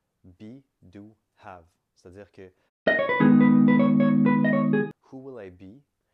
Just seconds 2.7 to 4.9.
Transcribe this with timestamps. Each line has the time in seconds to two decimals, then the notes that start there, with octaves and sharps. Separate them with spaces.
2.88 D#5
2.99 C#5
3.09 B4
3.20 D#3 G#3 B3 D#4 G#4
3.41 B4
3.68 B4
3.79 C#5
4.00 C#5
4.26 B4
4.44 D#5
4.53 C#5
4.73 G#4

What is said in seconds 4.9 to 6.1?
who will I be,